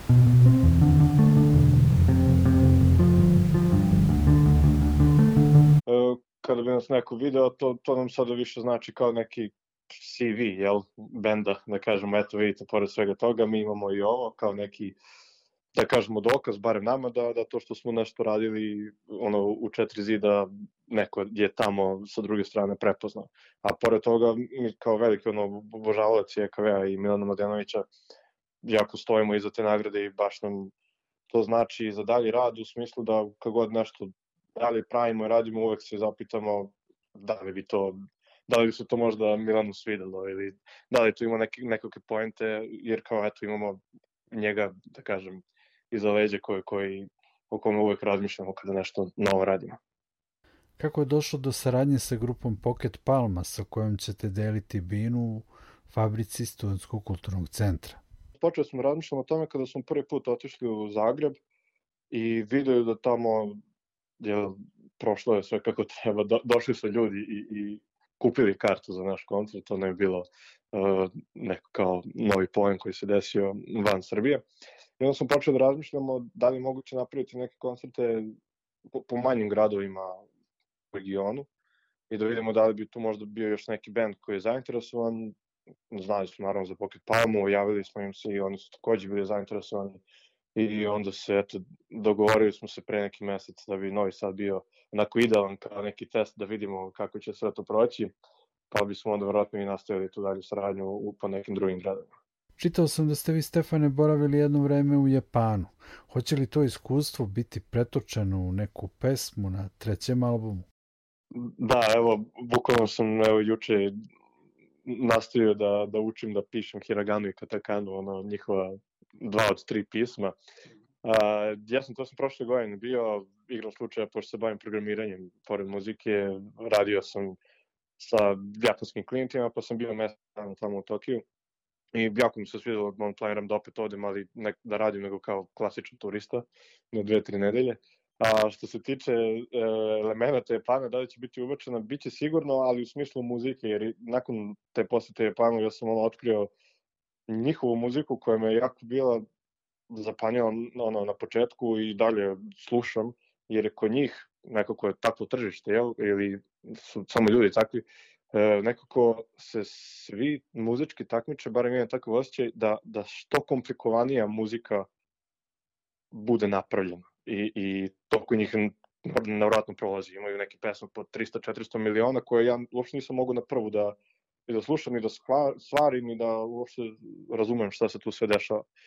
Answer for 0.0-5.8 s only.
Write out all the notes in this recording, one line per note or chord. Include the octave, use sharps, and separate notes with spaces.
B2
B2
C4
E2
D3
D3
A3
D3
E1
E1
F1
C3
F1
C3
F1
F1
F3
G1
G1
F3
G2
G1
D2
D3
D2
D2
D2
D3
A3
D3
D3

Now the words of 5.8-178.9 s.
kada bi nas neko video, to, to nam sada više znači kao neki CV, jel, benda, da kažemo, eto vidite, pored svega toga, mi imamo i ovo kao neki da kažemo dokaz, barem nama, da, da to što smo nešto radili ono, u četiri zida neko je tamo sa druge strane prepoznao. A pored toga, mi kao veliki ono, obožavalac JKV-a i Milana Mladenovića jako stojimo iza te nagrade i baš nam to znači za dalji rad u smislu da kagod nešto dalje pravimo i radimo, uvek se zapitamo da li bi to da li bi se to možda Milanu svidelo ili da li tu ima neke, nekakve poente, jer kao eto imamo njega, da kažem, iza leđa koji, koji, o kome uvek razmišljamo kada nešto novo radimo. Kako je došlo do saradnje sa grupom Pocket Palma sa kojom ćete deliti binu u fabrici Studentskog kulturnog centra? Počeli smo razmišljati o tome kada smo prvi put otišli u Zagreb i video da tamo je prošlo je sve kako treba, do, došli su ljudi i, i kupili kartu za naš koncert, to ne je bilo uh, neko kao novi poen koji se desio van Srbije. I onda smo počeli da razmišljamo da li je moguće napraviti neke koncerte po, po manjim gradovima u regionu i da vidimo da li bi tu možda bio još neki band koji je zainteresovan. Znali smo naravno za Pocket Palmu, javili smo im se i oni su takođe bili zainteresovani i onda se eto, dogovorili smo se pre neki mesec da bi Novi Sad bio onako idealan kao neki test da vidimo kako će sve to proći, pa bismo onda vratno i nastavili tu dalju saradnju u, po nekim drugim gradovima. Čitao sam da ste vi, Stefane, boravili jedno vreme u Japanu. Hoće li to iskustvo biti pretočeno u neku pesmu na trećem albumu? Da, evo, bukvalno sam evo, juče nastavio da, da učim da pišem hiraganu i katakanu, ono, njihova dva od tri pisma. Uh, ja sam, to sam prošle godine bio, igram slučaja, pošto se bavim programiranjem, pored muzike, radio sam sa japanskim klijentima, pa sam bio mesec tamo u Tokiju i jako mi se svidelo, da planiram da opet odem, ali ne, da radim nego kao klasičan turista na dve, tri nedelje. A što se tiče e, elemenata Japana, da li će biti uvrčena, bit će sigurno, ali u smislu muzike, jer nakon te posete Japanu ja sam ono otkrio njihovu muziku koja me jako bila zapanjala ono, na početku i dalje slušam, jer je kod njih nekako je takvo tržište, jel? ili su samo ljudi takvi, e, nekako se svi muzički takmiče, barem imam takav osjećaj, da, da što komplikovanija muzika bude napravljena. I, i to kod njih navratno prolazi. Imaju neke pesme po 300-400 miliona koje ja uopšte nisam mogu na prvu da, i da slušam i da stvarim i da uopšte razumem šta se tu sve dešava.